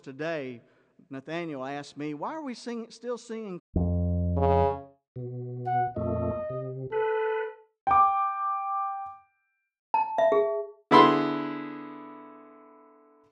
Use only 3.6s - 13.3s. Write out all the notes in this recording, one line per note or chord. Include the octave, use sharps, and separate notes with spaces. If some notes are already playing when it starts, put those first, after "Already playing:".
F2
C#3
B2
F#5
F2 A#2 A3 D#5
C3
A4 B4
G5 D6
A5
E5
G#4
D3 B3 E4 G#4 B5 C6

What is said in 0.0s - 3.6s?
today, Nathaniel asked me, Why are we sing, still singing